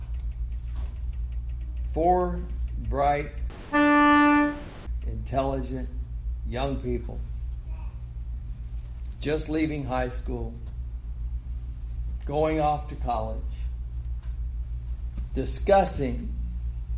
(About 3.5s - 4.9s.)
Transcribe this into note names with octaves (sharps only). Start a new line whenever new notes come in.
D4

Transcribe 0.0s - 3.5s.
Four bright,